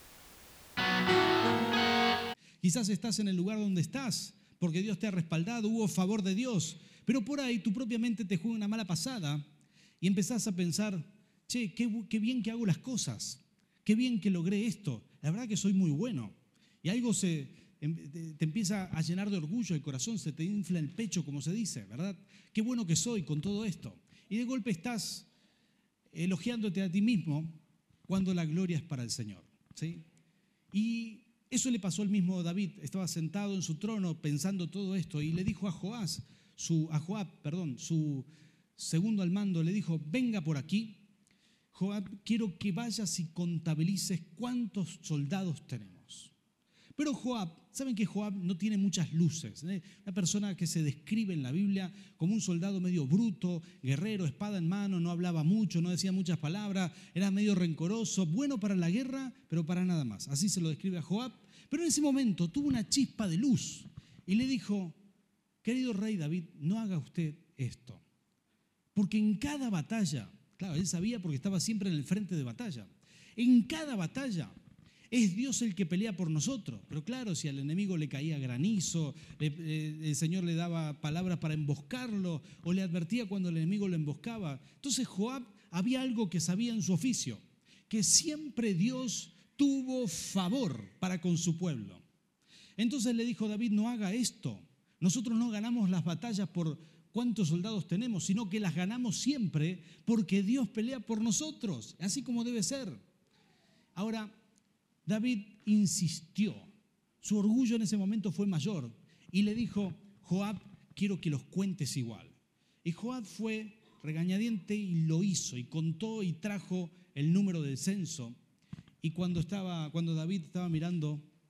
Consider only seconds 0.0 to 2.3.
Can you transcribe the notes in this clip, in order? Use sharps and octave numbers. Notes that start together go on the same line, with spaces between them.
F#3 B3
A2 E3 F#4
A#3
G#4 F#5